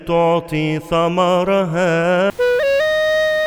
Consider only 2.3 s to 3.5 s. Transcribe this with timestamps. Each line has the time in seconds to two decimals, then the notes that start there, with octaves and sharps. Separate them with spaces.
2.39 B4
2.59 D#5
2.63 C#5
2.80 D#5